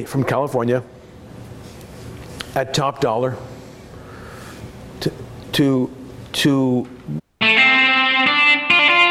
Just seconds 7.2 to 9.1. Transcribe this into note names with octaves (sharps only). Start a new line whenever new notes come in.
A3
C4
D4
F4
D4
F4